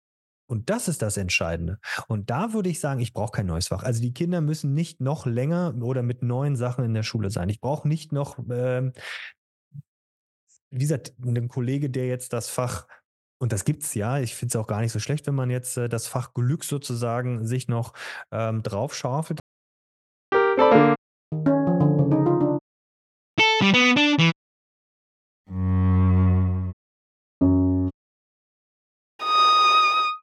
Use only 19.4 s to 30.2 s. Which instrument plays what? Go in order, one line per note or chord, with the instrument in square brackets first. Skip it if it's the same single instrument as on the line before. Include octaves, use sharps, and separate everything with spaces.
[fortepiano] G4 A#4
C4 A4 D5 B5
D3 A#3
[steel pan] D#3
C#4
F3
D3
C#3
D#4
F4
D4
[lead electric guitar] A4
G3
B3
D4
E3
[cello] F#2
[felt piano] F#2
[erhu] D#6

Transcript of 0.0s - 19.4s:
Und das ist das Entscheidende. Und da würde ich sagen, ich brauche kein neues Fach. Also die Kinder müssen nicht noch länger oder mit neuen Sachen in der Schule sein. Ich brauche nicht noch, ähm, wie gesagt, einen Kollege, der jetzt das Fach und das gibt's ja. Ich finde es auch gar nicht so schlecht, wenn man jetzt äh, das Fach Glück sozusagen sich noch ähm, draufschaufelt.